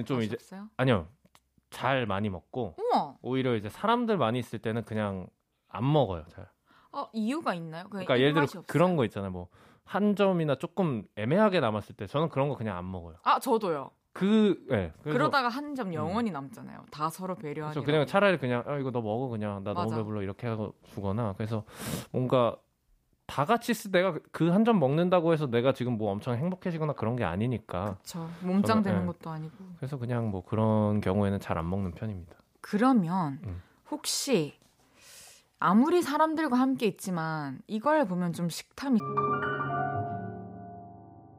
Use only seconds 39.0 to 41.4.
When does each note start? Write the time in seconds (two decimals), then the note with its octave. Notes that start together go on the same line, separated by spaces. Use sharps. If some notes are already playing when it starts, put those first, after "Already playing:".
Already playing: C#3 D6
39.08 G#3
39.17 D6
39.26 B3
39.33 F6
39.42 C#3 F#6
39.53 F6
39.60 C#3 D6
39.69 F5
39.77 G#3 F#5
39.94 A2 F5
40.11 F#3